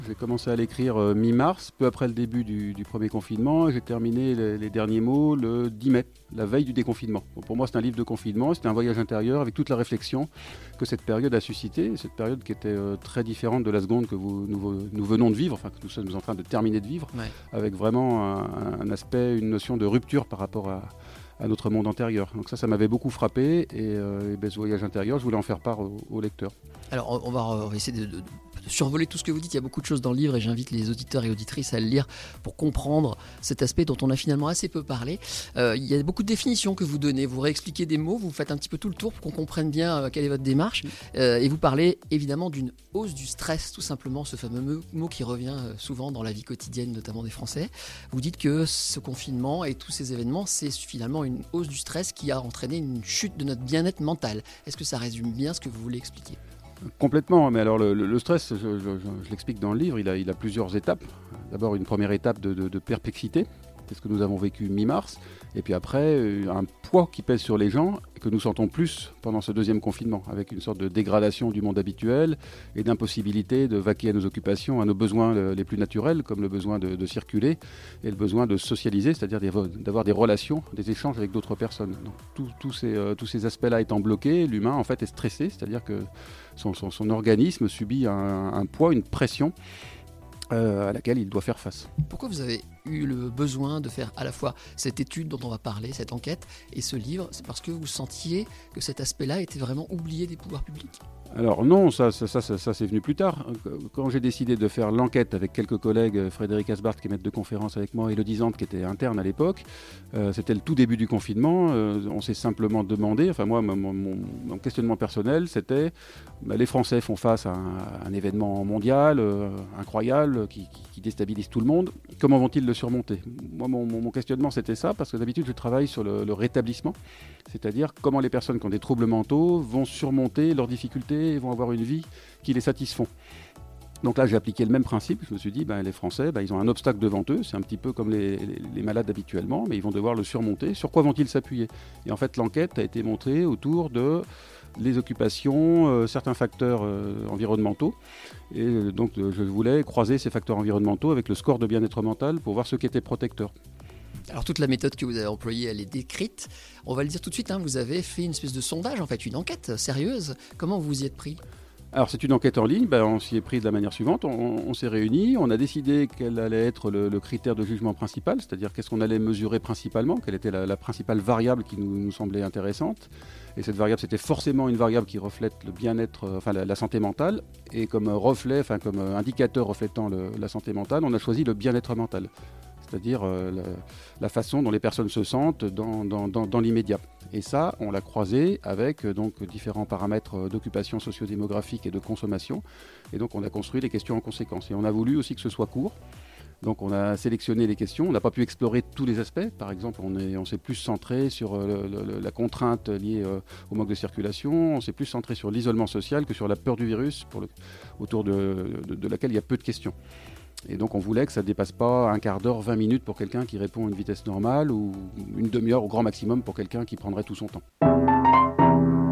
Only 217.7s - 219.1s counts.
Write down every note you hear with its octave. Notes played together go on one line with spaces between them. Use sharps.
E2 C3 E3 E5
A5
A#5
C6
E2 C3 E3 A#5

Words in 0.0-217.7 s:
J'ai commencé à l'écrire euh, mi-mars, peu après le début du, du premier confinement. J'ai terminé les, les derniers mots le 10 mai, la veille du déconfinement. Bon, pour moi, c'est un livre de confinement. C'était un voyage intérieur avec toute la réflexion que cette période a suscité. Cette période qui était euh, très différente de la seconde que vous, nous, nous venons de vivre, enfin que nous sommes en train de terminer de vivre, Ouais. avec vraiment un, un aspect, une notion de rupture par rapport à, à notre monde antérieur. Donc ça, ça m'avait beaucoup frappé et, euh, ben, ce voyage intérieur, je voulais en faire part au, au lecteur. Alors, on va, essayer de- survoler tout ce que vous dites. Il y a beaucoup de choses dans le livre et j'invite les auditeurs et auditrices à le lire pour comprendre cet aspect dont on a finalement assez peu parlé. Euh, il y a beaucoup de définitions que vous donnez. Vous réexpliquez des mots, vous faites un petit peu tout le tour pour qu'on comprenne bien euh, quelle est votre démarche. Euh, et vous parlez évidemment d'une hausse du stress, tout simplement, ce fameux mot- qui revient souvent dans la vie quotidienne, notamment des Français. Vous dites que ce confinement et tous ces événements, c'est finalement une hausse du stress qui a entraîné une chute de notre bien-être mental. Est-ce que ça résume bien ce que vous voulez expliquer? Complètement, mais alors le, stress, je, l'explique dans le livre, il a, a plusieurs étapes. D'abord une première étape de perplexité, c'est ce que nous avons vécu mi-mars, et puis après euh, un poids qui pèse sur les gens que nous sentons plus pendant ce deuxième confinement, avec une sorte de dégradation du monde habituel et d'impossibilité de vaquer à nos occupations, à nos besoins euh, les plus naturels, comme le besoin de, circuler et le besoin de socialiser, c'est-à-dire d'avoir des relations, des échanges avec d'autres personnes. Donc, tous- tous ces, euh, tous ces aspects-là étant bloqués, l'humain en fait est stressé, c'est-à-dire que son, organisme subit un, poids, une pression à laquelle il doit faire face. Pourquoi vous avez eu le besoin de faire à la fois cette étude dont on va parler, cette enquête, et ce livre C'est parce que vous sentiez que cet aspect-là était vraiment oublié des pouvoirs publics. Alors non, ça, ça, ça, c'est venu plus tard. Quand j'ai décidé de faire l'enquête avec quelques collègues, Frédéric Asbart qui est maître de conférence avec moi et Elodie Zante qui était interne à l'époque, euh, c'était le tout début du confinement, euh, on s'est simplement demandé, enfin moi mon, questionnement personnel c'était, bah, les Français font face à un, événement mondial euh, incroyable qui déstabilise tout le monde, comment vont-ils le surmonter Moi mon, questionnement c'était ça, parce que d'habitude je travaille sur le, le rétablissement, c'est-à-dire comment les personnes qui ont des troubles mentaux vont surmonter leurs difficultés et vont avoir une vie qui les satisfont. Donc là, j'ai appliqué le même principe. Je me suis dit, ben, les Français, ben, ils ont un obstacle devant eux. C'est un petit peu comme les, malades habituellement, mais ils vont devoir le surmonter. Sur quoi vont-ils s'appuyer? Et en fait, l'enquête a été montrée autour de les occupations, euh, certains facteurs euh, environnementaux. Et euh, donc, je voulais croiser ces facteurs environnementaux avec le score de bien-être mental pour voir ce qui était protecteur. Alors toute la méthode que vous avez employée, elle est décrite. On va le dire tout de suite, hein, vous avez fait une espèce de sondage, en fait, une enquête sérieuse. Comment vous y êtes pris? Alors c'est une enquête en ligne, ben, on s'y est pris de la manière suivante, on, s'est réunis, on a décidé quel allait être le, critère de jugement principal, c'est-à-dire qu'est-ce qu'on allait mesurer principalement, quelle était la, principale variable qui nous, semblait intéressante. Et cette variable, c'était forcément une variable qui reflète le bien-être, euh, enfin la, santé mentale. Et comme reflet, enfin comme euh, indicateur reflétant la santé mentale, on a choisi le bien-être mental. C'est-à-dire euh, la, façon dont les personnes se sentent dans, l'immédiat. Et ça, on l'a croisé avec euh, donc différents paramètres euh, d'occupation sociodémographique et de consommation. Et donc on a construit les questions en conséquence. Et on a voulu aussi que ce soit court. Donc on a sélectionné les questions, on n'a pas pu explorer tous les aspects. Par exemple, on est- on s'est plus centré sur la contrainte liée au manque de circulation, on s'est plus centré sur l'isolement social que sur la peur du virus, autour de laquelle il y a peu de questions. Et donc on voulait que ça ne dépasse pas un quart d'heure, 20 minutes pour quelqu'un qui répond à une vitesse normale ou une demi-heure au grand maximum pour quelqu'un qui prendrait tout son temps.